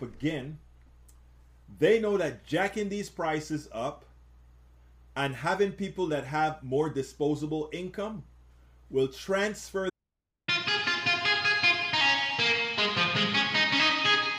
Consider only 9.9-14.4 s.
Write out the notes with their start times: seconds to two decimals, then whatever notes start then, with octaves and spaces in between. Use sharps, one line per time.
10.49 F4
10.68 G#4
10.88 F4
11.07 F4
11.25 G#4
11.45 G#4
11.64 F4
11.93 D#4
12.01 C#4
12.39 A#3
12.78 G#3
12.97 F3
13.16 G#3
13.34 C#4
13.55 D#4
13.72 C#4
13.79 D#4
14.05 G#4